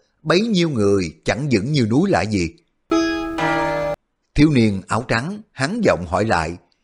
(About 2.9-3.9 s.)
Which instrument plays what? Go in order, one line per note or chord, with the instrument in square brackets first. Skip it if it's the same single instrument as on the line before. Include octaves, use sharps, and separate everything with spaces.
[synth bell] E4 [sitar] G#4
[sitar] D#3 A#3 D4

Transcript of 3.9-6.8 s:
Thiếu niên áo trắng, hắn giọng hỏi lại,